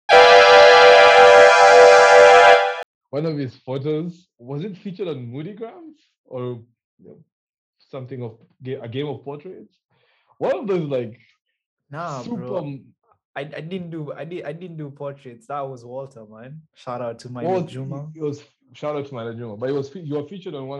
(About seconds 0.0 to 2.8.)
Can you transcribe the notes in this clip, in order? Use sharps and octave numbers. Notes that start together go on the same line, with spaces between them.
B4 D5 E5 F5 G5 G#5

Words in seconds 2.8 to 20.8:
one of his photos, was it featured on Moodygrams or you know, something of a game of portraits? One of those like nah, super bro. I, I didn't do I did I didn't do portraits. That was Walter, man. Shout out to my well, Juma. It was shout out to my Juma, but it was you were featured on one